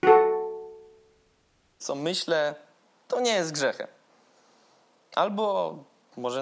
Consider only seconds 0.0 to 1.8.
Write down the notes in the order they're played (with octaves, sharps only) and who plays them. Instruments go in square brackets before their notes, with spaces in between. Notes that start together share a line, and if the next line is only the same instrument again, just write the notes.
[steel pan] F#4 A4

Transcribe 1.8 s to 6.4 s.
co myślę, to nie jest grzechem. Albo może